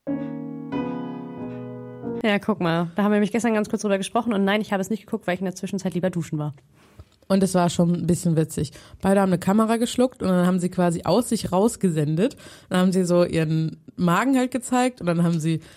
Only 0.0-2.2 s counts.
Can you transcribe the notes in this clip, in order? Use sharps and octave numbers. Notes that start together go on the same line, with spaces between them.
D#3 A#3 C#4 C#5
C#3 F3 G#3 B3 B4
B2 G#3
C#3 F3 A#3 A#4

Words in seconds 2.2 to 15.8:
Ja, guck mal. Da haben wir nämlich gestern ganz kurz drüber gesprochen und nein, ich habe es nicht geguckt, weil ich in der Zwischenzeit lieber duschen war. Und es war schon ein bisschen witzig. Beide haben eine Kamera geschluckt und dann haben sie quasi aus sich rausgesendet. Dann haben sie so ihren Magen halt gezeigt und dann haben sie